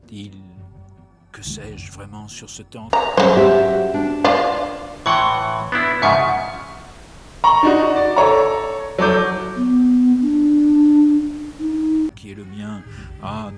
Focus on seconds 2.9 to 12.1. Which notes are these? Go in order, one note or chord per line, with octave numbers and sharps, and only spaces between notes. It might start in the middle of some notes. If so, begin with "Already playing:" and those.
A#5
C#3 F#3 C5
F#4 G4 E5
D4
D4 F4 F5
A2 E3 F#5 C6 C#6
B3 D4 E4
G#2 C#3 F3 E5 F#5 C#6
A#5 C#6
D4 D#4 F#4
D5
A4 C#5 A#5
F#3 A4 D6 G6
B3
D4
D#4